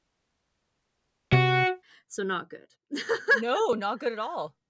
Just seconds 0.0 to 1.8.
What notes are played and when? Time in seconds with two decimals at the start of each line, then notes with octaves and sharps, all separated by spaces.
1.33 C3 F#4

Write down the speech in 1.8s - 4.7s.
So, not good. no, not good at all.